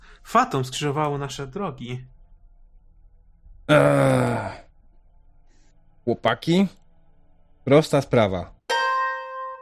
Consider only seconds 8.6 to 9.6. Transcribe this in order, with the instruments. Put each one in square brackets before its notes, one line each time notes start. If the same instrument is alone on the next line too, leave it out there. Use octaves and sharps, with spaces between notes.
[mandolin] C5 A#5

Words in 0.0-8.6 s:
fatum skrzyżowało nasze drogi? Eee. Chłopaki, prosta sprawa.